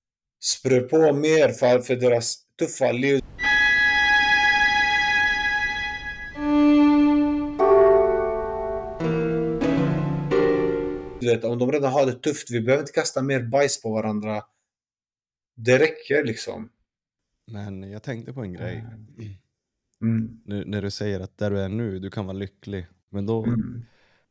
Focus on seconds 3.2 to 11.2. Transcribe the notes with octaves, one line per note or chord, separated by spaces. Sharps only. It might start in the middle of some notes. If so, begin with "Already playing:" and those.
G#5 B6
D4
A3 F#4 G4
E3 A#3
C#4 D#4 E4 A4 B4 E5
D3 F3
D4 F#4 G4 A#4 C5